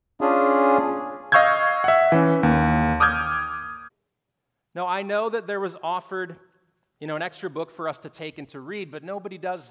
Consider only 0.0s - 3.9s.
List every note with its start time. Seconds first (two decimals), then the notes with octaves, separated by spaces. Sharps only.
0.21 C#4 D4 F4 G#4
1.32 D#5 F5 C#6 E6 G6 G#6
1.84 E5 F#5
2.12 E3 C#4
2.43 D#2
3.00 D6 D#6 F6 G6 G#6